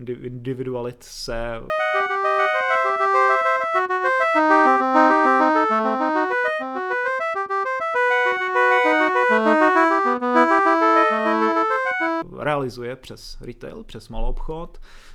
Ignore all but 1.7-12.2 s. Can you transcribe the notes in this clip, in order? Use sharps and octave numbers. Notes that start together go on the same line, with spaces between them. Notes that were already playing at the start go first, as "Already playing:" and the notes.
Already playing: D#5
F#5
G4
G4
D#5
F#5
C5
E5
G4
G4
C5
E5
C5
E5
F#4
F#4
C5
E5
D#4
G4
C4
C4
D#4
G4
C4
D#4
A4
A3
C4
D#4
F#4
B4
D#5
C4
F#4
B4
C5
E5
G4
G4
C5
E5
B4
F#5
F#4
F#4
B4
F#5
D#4
F#4
B4
A3
D#4
F#4
E4
G4
B3
B3
E4
G4
E4
A4
D#5
A3
E4
A4
A4
C5
F#5
E4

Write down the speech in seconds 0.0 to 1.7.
individualit se